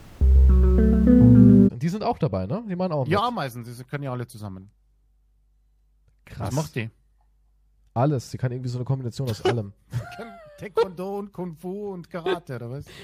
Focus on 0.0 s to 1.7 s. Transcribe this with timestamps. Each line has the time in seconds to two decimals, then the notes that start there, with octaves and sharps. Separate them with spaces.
0.21 C2
0.36 C2
0.49 F#3
0.63 F#3
0.78 A3
0.93 A3
1.07 B3
1.21 A#2
1.35 G3
1.49 G3